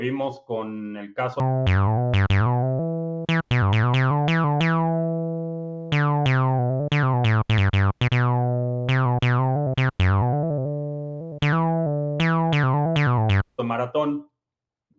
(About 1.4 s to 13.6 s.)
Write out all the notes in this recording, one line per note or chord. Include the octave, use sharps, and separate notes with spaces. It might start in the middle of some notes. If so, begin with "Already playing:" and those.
Already playing: C3
F#2
G2
A2
B2
G2
G2
A2
B2
C3
E3
E3
B2
G2
A2
B2
C3
D3
E3
D3
E3
D3
C3
B2
C3
D3
D3
C3
B2
A2
A2
G2
G2
B2
B2
C3
B2
B2
C3
D3
C3
C3
F#2
G2
B2
D3
E3
D3
C3
D3
E3
D3
D3
E3
D3
E3
D3
C3
D3
E3
D3
B2
A2
G2